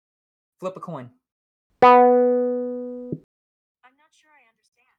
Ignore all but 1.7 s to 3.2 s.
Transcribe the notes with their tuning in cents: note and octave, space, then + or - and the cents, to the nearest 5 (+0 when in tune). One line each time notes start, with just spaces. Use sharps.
B3 +0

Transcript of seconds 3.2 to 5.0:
I'm not sure I understand.